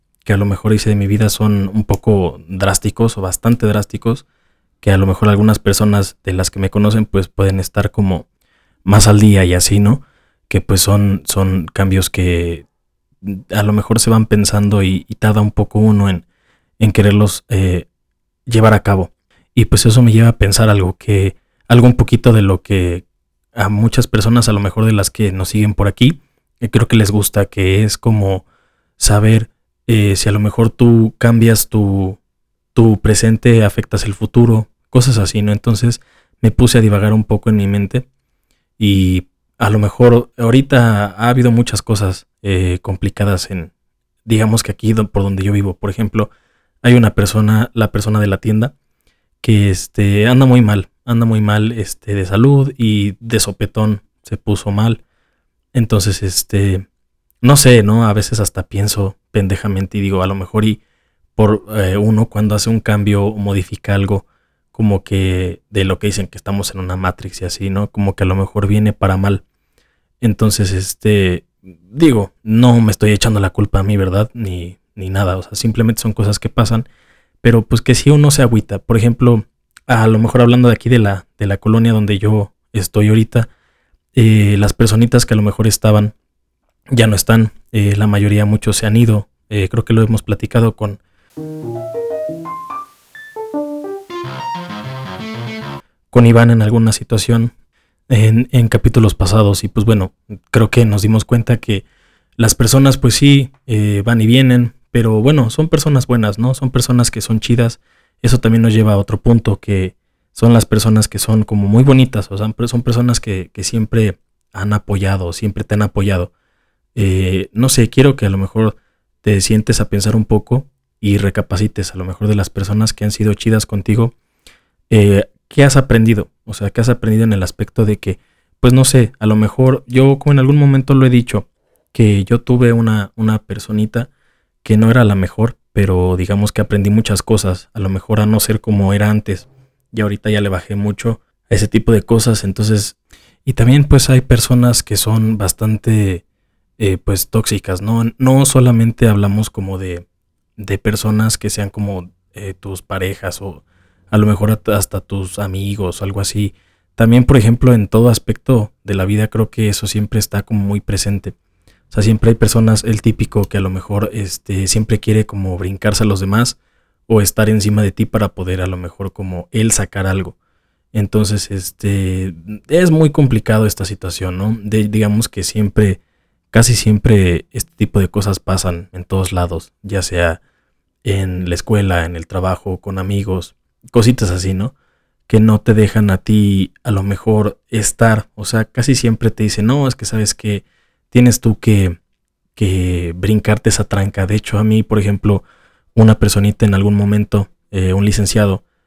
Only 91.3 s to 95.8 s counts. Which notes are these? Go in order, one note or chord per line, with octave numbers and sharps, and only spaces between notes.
D#3
A#2
E5
A#4
D#5
E3
C6
D6
A6
A4
D4
G4
F4
C2
A#5
F3
G#2
C3
F#2
A3
A#2
A3
C#2